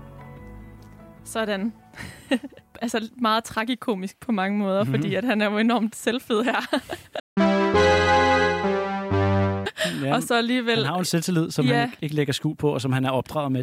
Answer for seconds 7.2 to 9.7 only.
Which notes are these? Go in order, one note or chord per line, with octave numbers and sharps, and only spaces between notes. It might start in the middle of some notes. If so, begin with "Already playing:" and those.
G3 E4
F2 G#4 C5 G#5 F#6 B6
G3
G2 G3